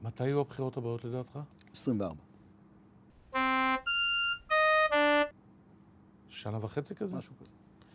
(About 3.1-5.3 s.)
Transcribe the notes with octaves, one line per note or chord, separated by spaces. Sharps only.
C4
F6
D#5
D4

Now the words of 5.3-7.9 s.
שנה וחצי כזה? משהו כזה.